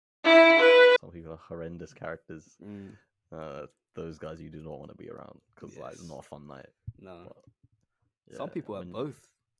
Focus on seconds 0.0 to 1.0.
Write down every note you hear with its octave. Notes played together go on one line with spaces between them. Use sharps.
E4
B4